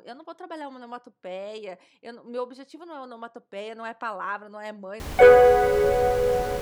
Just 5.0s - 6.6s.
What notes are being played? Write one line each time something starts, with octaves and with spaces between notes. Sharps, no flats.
G#4 B4 C#5 F#5